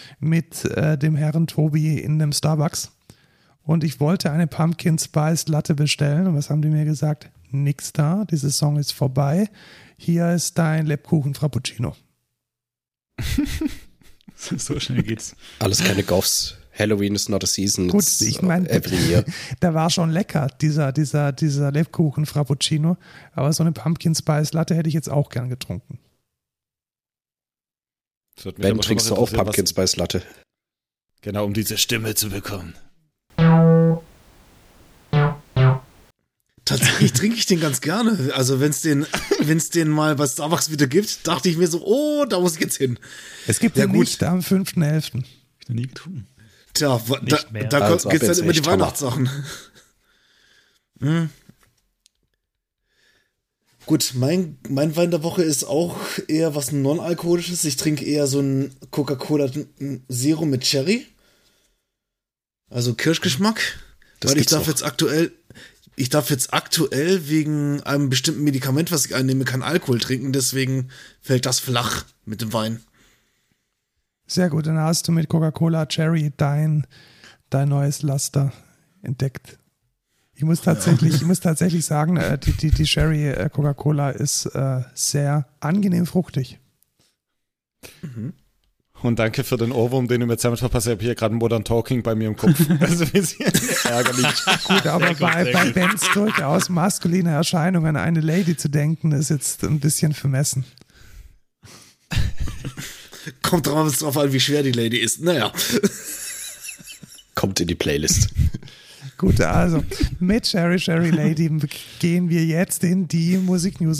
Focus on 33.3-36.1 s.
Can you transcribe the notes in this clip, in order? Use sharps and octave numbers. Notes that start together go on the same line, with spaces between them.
E3
D3
C3